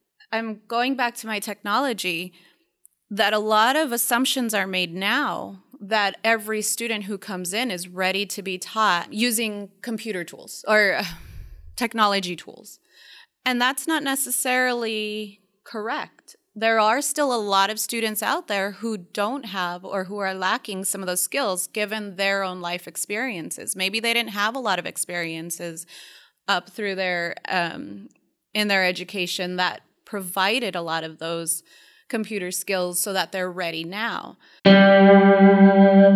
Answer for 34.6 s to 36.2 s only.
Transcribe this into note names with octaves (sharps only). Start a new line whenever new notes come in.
G3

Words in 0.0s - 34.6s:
I'm going back to my technology that a lot of assumptions are made now that every student who comes in is ready to be taught using computer tools or uh, technology tools. And that's not necessarily correct. There are still a lot of students out there who don't have or who are lacking some of those skills given their own life experiences. Maybe they didn't have a lot of experiences up through their um, in their education that provided a lot of those computer skills so that they're ready now.